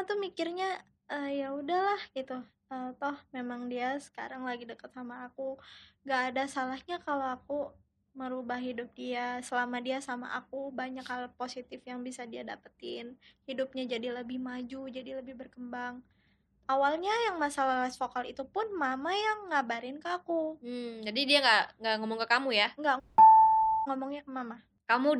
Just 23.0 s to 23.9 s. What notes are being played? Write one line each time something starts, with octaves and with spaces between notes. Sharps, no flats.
A5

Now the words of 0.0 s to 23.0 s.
tuh mikirnya eh, ya udahlah gitu. Eh, toh memang dia sekarang lagi deket sama aku. Gak ada salahnya kalau aku merubah hidup dia. Selama dia sama aku banyak hal positif yang bisa dia dapetin. Hidupnya jadi lebih maju, jadi lebih berkembang. Awalnya yang masalah les vokal itu pun mama yang ngabarin ke aku. Hmm, jadi dia nggak nggak ngomong ke kamu ya? Nggak